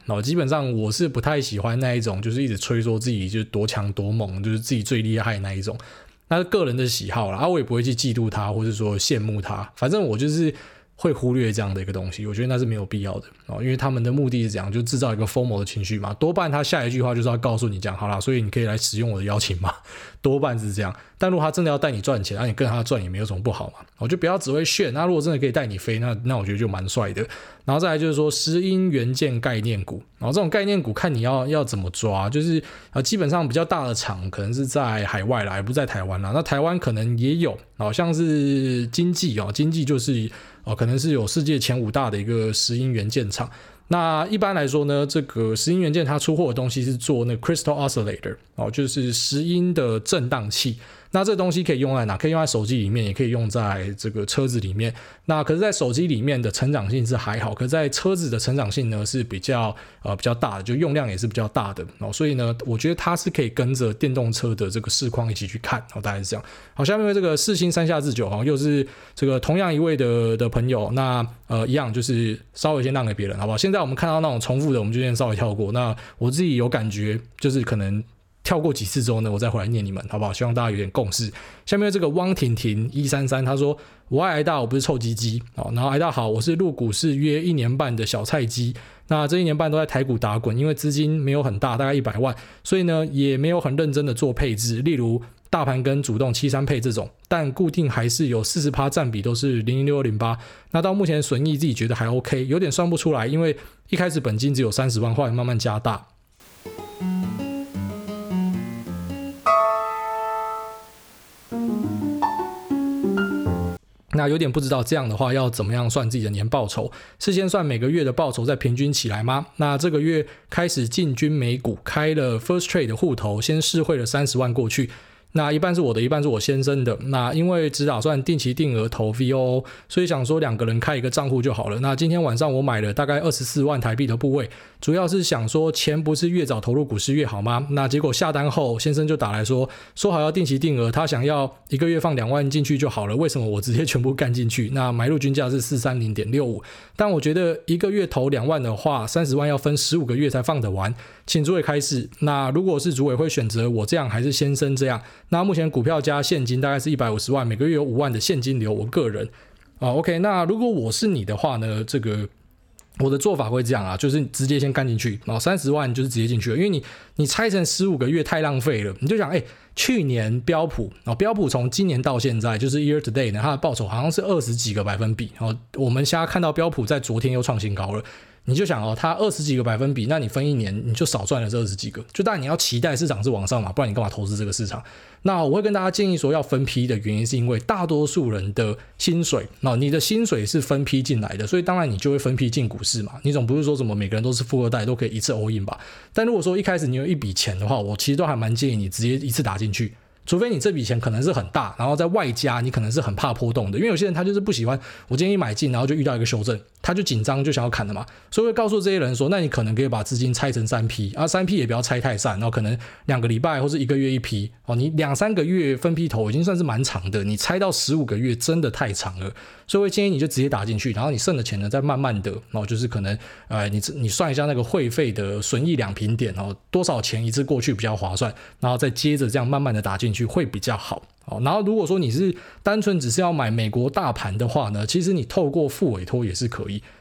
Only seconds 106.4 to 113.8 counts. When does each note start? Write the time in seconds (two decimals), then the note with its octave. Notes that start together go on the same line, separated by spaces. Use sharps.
106.66 A4
106.78 G#4
107.00 F#3
107.23 A2
107.39 C#4
107.74 G2
107.89 G#3
108.08 G#3
108.30 F#3
108.53 A#2
108.86 F2
109.10 C#4
109.46 A4 E5 C#6 D#6
111.52 A#3
111.68 G#3
111.83 G#2
112.01 D4
112.22 A5
112.39 F#4
112.70 C#4
113.03 G3
113.17 F6
113.30 D4
113.46 F2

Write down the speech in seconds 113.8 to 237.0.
那有点不知道这样的话要怎么样算自己的年报酬？是先算每个月的报酬再平均起来吗？那这个月开始进军美股，开了 First Trade 的户头，先试汇了三十万过去。那一半是我的，一半是我先生的。那因为只打算定期定额投 VO，所以想说两个人开一个账户就好了。那今天晚上我买了大概二十四万台币的部位，主要是想说钱不是越早投入股市越好吗？那结果下单后，先生就打来说，说好要定期定额，他想要一个月放两万进去就好了。为什么我直接全部干进去？那买入均价是四三零点六五，但我觉得一个月投两万的话，三十万要分十五个月才放得完。请诸位开示。那如果是主委会选择我这样，还是先生这样？那目前股票加现金大概是一百五十万，每个月有五万的现金流。我个人 啊，OK，那如果我是你的话呢？这个我的做法会这样啊，就是直接先干进去，然后三十万就是直接进去了，因为你你拆成十五个月太浪费了。你就想，哎，去年标普啊，标普从今年到现在就是 year to day 呢，它的报酬好像是二十几个百分比。然后我们现在看到标普在昨天又创新高了。你就想哦，它二十几个百分比，那你分一年你就少赚了这二十几个。就当然你要期待市场是往上嘛，不然你干嘛投资这个市场？那我会跟大家建议说要分批的原因，是因为大多数人的薪水，那你的薪水是分批进来的，所以当然你就会分批进股市嘛。你总不是说什么每个人都是富二代都可以一次 all in 吧？但如果说一开始你有一笔钱的话，我其实都还蛮建议你直接一次打进去。除非你这笔钱可能是很大，然后在外加你可能是很怕波动的，因为有些人他就是不喜欢我今天一买进，然后就遇到一个修正，他就紧张就想要砍了嘛，所以会告诉这些人说，那你可能可以把资金拆成三批，啊三批也不要拆太散，然后可能两个礼拜或是一个月一批，哦你两三个月分批投已经算是蛮长的，你拆到十五个月真的太长了，所以会建议你就直接打进去，然后你剩的钱呢再慢慢的，然后就是可能呃你你算一下那个会费的损益两平点，哦多少钱一次过去比较划算，然后再接着这样慢慢的打进去。会比较好哦。然后如果说你是单纯只是要买美国大盘的话呢，其实你透过复委托也是可以